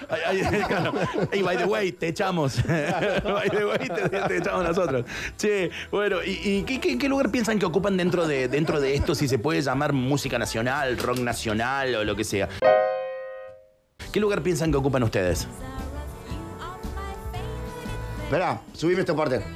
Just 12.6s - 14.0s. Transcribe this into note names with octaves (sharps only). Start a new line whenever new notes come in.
C5 D#5 F#5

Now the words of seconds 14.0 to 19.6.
¿Qué lugar piensan que ocupan ustedes? Esperá, subime esta parte.